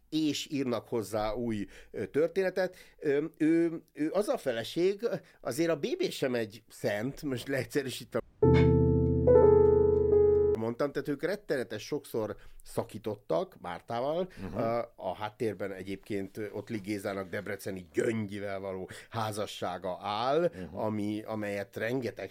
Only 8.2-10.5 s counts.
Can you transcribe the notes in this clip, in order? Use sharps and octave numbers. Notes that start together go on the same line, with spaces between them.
E2 C3 E3 A4
B4
A4
G#4 B4
G#4